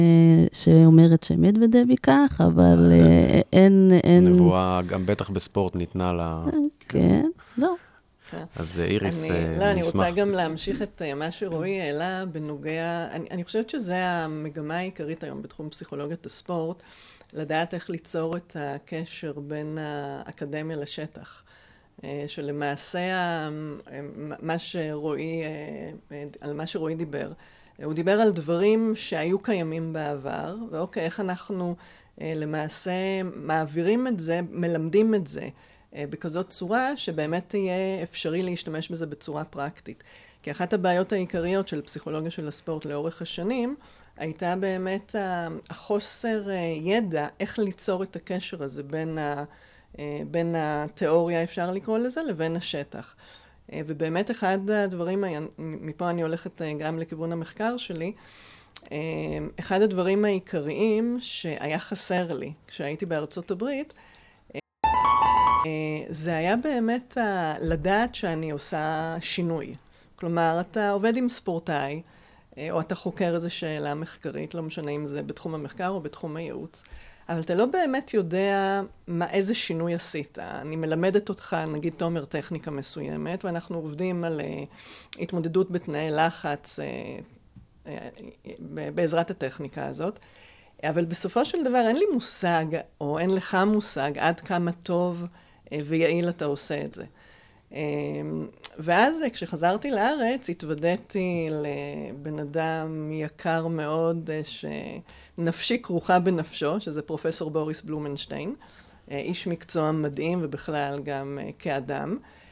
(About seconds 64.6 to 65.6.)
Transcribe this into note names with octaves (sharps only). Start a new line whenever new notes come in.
A5
B5
C#6
A5
B5
B5
C#6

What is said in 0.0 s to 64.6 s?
שאומרת שמדוודב ייקח, אבל אה, אין, אין, נבואה, גם בטח בספורט ניתנה לה... כן, לא. אז אה, איריס, אני, אה, לא, אני נשמח. רוצה גם להמשיך את אה, מה שרועי העלה בנוגע, אני, אני חושבת שזו המגמה העיקרית היום בתחום פסיכולוגיית הספורט, לדעת איך ליצור את הקשר בין האקדמיה לשטח. שלמעשה מה שרועי, על מה שרועי דיבר, הוא דיבר על דברים שהיו קיימים בעבר, ואוקיי, איך אנחנו למעשה מעבירים את זה, מלמדים את זה בכזאת צורה שבאמת תהיה אפשרי להשתמש בזה בצורה פרקטית. כי אחת הבעיות העיקריות של פסיכולוגיה של הספורט לאורך השנים, הייתה באמת החוסר אה, ידע איך ליצור את הקשר הזה בין, ה, אה, בין התיאוריה, אפשר לקרוא לזה, לבין השטח. אה, ובאמת אחד הדברים, מפה אני הולכת אה, גם לכיוון המחקר שלי, אה, אחד הדברים העיקריים שהיה חסר לי כשהייתי בארצות הברית, אה,